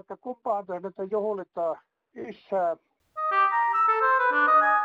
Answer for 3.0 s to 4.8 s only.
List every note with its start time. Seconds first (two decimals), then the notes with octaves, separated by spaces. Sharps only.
3.17 D#5
3.31 G4
3.52 A#5
3.74 E6
3.88 A4
4.02 C5
4.19 B4
4.32 D4
4.47 D#5
4.62 G#5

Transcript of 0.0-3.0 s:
että kumpaan että juhlitaan isää